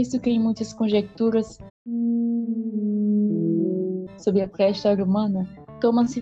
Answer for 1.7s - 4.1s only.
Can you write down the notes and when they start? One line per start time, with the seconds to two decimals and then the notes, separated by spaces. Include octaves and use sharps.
1.87 A#3
2.43 A3
2.73 G#3
3.29 E3
3.58 F#3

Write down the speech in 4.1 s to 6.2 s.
sobre a pré-história humana, tomam-se